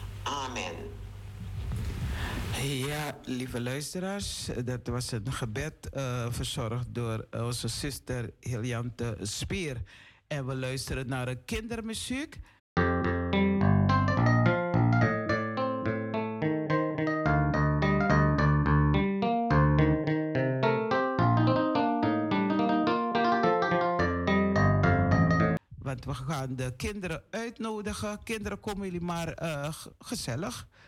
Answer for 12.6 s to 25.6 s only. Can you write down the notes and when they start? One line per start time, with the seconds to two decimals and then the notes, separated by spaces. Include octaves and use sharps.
12.77 F2 G4
13.04 F2
13.33 G3
13.61 G1
13.89 C4 C5
14.08 D5
14.17 A#1
14.26 D#5
14.46 F3 F5
14.74 A#1
14.93 F5
15.01 A2 D#5
15.29 A2 D5
15.57 C4
15.86 A2
16.14 A3
16.42 D#3
16.70 D#3 C5
16.98 D#3
17.07 D#5
17.26 D2 F5
17.54 D2 D#5
17.82 G3 D#5
18.01 F5
18.10 D2 D#5
18.38 D2 D5
18.66 D2
18.94 G3
19.22 A#3
19.50 D2 C5
19.79 D#3
20.07 D#3
20.35 C3
20.63 A3 A#4
20.91 C4 G4
21.19 A#1 F4
21.37 D#4
21.47 C4
21.56 D#4
21.75 A#3 D4
22.03 A2 D#4
22.31 G3 D4
22.50 D#4
22.59 A#3
22.69 D#4
22.87 A#3 F4
23.15 A#3 G4
23.24 F4
23.32 G4
23.43 F3 A4
23.62 G4
23.71 F3
23.81 F4
23.99 F2 D5
24.27 G3 D#5
24.56 G1 D#5
24.83 F2 F5
25.11 A1 D#5
25.31 D#5
25.40 A2